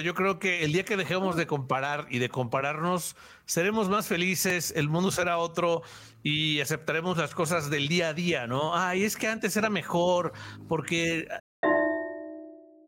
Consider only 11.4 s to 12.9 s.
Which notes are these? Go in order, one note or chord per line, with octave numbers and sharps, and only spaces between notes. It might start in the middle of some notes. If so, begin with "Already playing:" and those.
D#4 F4 F#4 D5 E5